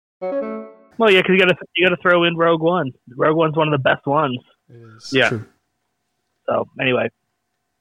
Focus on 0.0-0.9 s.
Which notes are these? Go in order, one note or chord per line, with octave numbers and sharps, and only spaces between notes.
F#3
C#4
A3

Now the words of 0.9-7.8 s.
Well, yeah, because you got to you got to throw in Rogue One. Rogue One's one of the best ones. It is Yeah. true. So anyway,